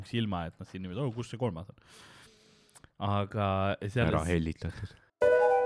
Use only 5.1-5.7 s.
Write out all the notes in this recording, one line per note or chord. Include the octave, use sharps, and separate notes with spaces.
B4 D5
D#5
G#5
G5